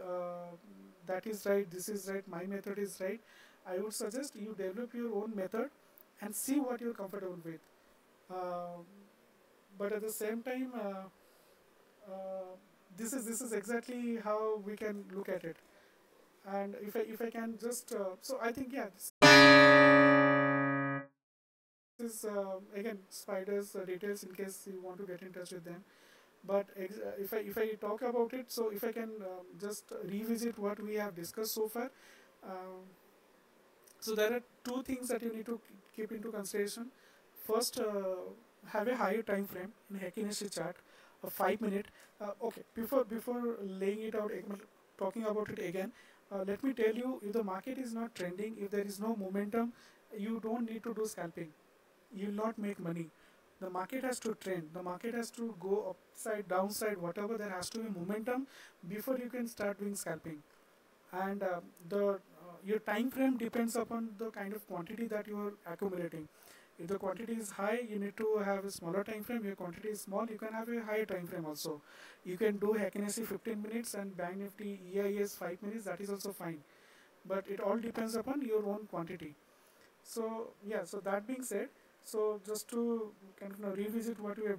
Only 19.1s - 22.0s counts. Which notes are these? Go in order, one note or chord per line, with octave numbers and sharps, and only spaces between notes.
C#3 D4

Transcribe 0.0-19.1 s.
uh, that is right, this is right, my method is right. I would suggest you develop your own method and see what you're comfortable with. Uh, but at the same time, uh, uh, this is this is exactly how we can look at it. And if I, if I can just uh, so I think yeah this